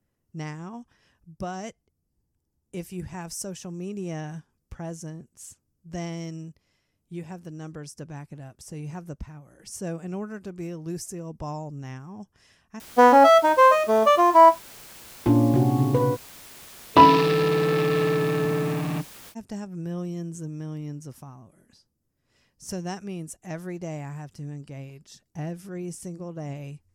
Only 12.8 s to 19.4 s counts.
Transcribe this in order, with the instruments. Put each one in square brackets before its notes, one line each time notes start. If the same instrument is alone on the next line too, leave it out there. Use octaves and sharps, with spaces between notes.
[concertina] B3
C#4
E5
D#4
C5
D#5
A3
D5
F4
E4
[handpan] A#2 C#4 D4 F4
C3 F#4
C#3
B4
[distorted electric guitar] D3 E3 [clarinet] A4 [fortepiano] B5